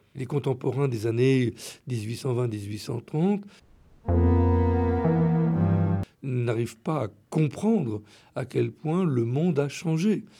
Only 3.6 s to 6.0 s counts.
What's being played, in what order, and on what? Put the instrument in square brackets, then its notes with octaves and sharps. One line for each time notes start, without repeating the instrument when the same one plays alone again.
[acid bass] F2 [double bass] A#3 B3
[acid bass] E3
[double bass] G2 F3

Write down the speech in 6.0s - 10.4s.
n'arrivent pas à comprendre à quel point le monde a changé.